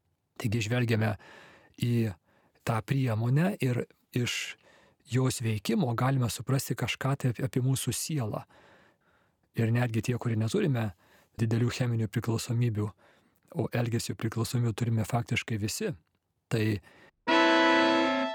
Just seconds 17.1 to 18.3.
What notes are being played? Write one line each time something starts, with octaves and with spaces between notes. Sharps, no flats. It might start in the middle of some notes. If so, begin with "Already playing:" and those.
C4 E4 B4 C#5 E5 A5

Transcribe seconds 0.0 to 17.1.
Taigi žvelgiame į tą priemonę ir iš jos veikimo galime suprasti kažką tai apie mūsų sielą. Ir netgi tie, kurie neturime didelių cheminių priklausomybių, o elgesio priklausomybių turime faktiškai visi, tai